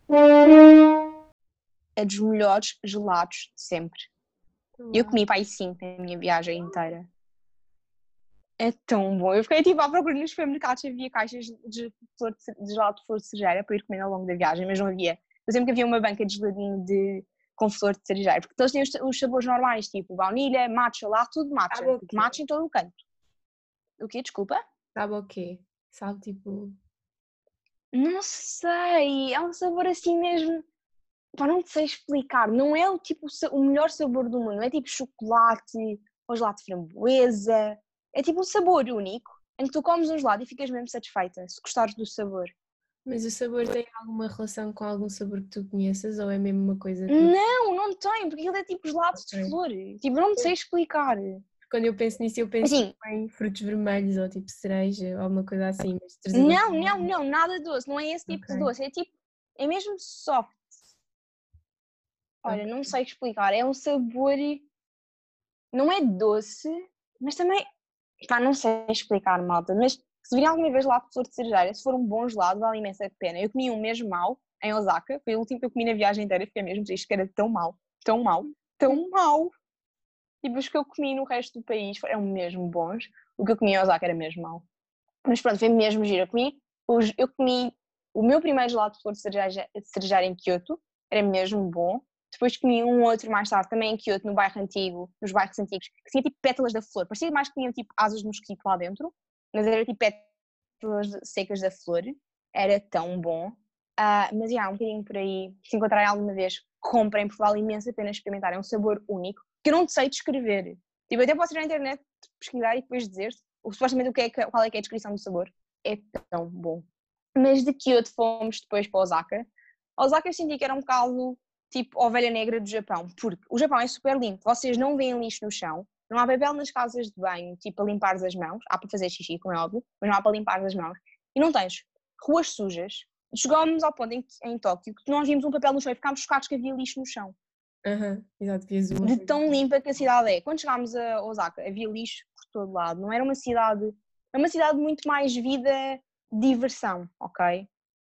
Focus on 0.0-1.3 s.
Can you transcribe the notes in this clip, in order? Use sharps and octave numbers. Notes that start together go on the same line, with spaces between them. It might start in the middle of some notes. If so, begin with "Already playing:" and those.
D4
D#4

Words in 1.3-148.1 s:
É dos melhores gelados de sempre. Eu comi para aí cinco na minha viagem inteira. É tão bom. Eu fiquei tipo à procura nos supermercados, havia caixas de, flor de, de gelado de flor de cerejeira para ir comendo ao longo da viagem, mas não havia. Eu sempre que havia uma banca de geladinho de, com flor de cerejeira, porque todos têm os, os sabores normais, tipo baunilha, matcha, lá tudo matcha. Ah, ok. porque matcha em todo o canto. O quê? Desculpa? Sabe o quê? Sabe tipo. Não sei, é um sabor assim mesmo. Pá, não te sei explicar. Não é o tipo o melhor sabor do mundo. Não é tipo chocolate ou gelado de framboesa. É tipo um sabor único. em que tu comes um gelado e ficas mesmo satisfeita, se gostares do sabor. Mas o sabor tem alguma relação com algum sabor que tu conheças ou é mesmo uma coisa que... Não, não tem, porque ele é tipo gelado okay. de flor. Tipo, não sei explicar. Quando eu penso nisso, eu penso assim, em frutos vermelhos ou tipo cereja ou alguma coisa assim. não, não, não, nada doce. Não é esse tipo okay. de doce. É tipo, é mesmo soft. Olha, okay. não sei explicar. É um sabor. Não é doce, mas também. Pá, não sei explicar, malta. Mas se virem alguma vez lá de flor de cerejeira, se for um bom gelado, vale imensa pena. Eu comi um mesmo mal em Osaka. Foi o último que eu comi na viagem inteira. Fiquei mesmo triste, que era tão mal. Tão mal. Tão mal. Tipo, os que eu comi no resto do país eram mesmo bons. O que eu comi em Osaka era mesmo mal. Mas pronto, foi mesmo giro. Eu comi, eu comi o meu primeiro gelado de flor de cerejeira, de cerejeira em Kyoto. Era mesmo bom. Depois comi um outro mais tarde, também em Kyoto, no bairro antigo, nos bairros antigos, que tinha tipo pétalas da flor. Parecia mais que tinha tipo asas de mosquito lá dentro, mas era tipo pétalas secas da flor. Era tão bom. Uh, mas, já, um bocadinho por aí. Se encontrarem alguma vez, comprem, porque vale imenso a pena experimentar. É um sabor único, que eu não sei descrever. Tipo, eu até posso ir na internet pesquisar e depois dizer supostamente o que é, qual é que é a descrição do sabor. É tão bom. Mas de Kyoto fomos depois para Osaka. Osaka eu senti que era um bocado tipo ovelha negra do Japão, porque o Japão é super limpo, vocês não veem lixo no chão, não há papel nas casas de banho, tipo a limpar as mãos, há para fazer xixi, como é óbvio, mas não há para limpar as mãos, e não tens ruas sujas. Chegámos ao ponto em, em Tóquio que nós vimos um papel no chão e ficámos chocados que havia lixo no chão. Uhum, exato, de tão limpa que a cidade é. Quando chegámos a Osaka, havia lixo por todo lado, não era uma cidade, é uma cidade muito mais vida, diversão, ok?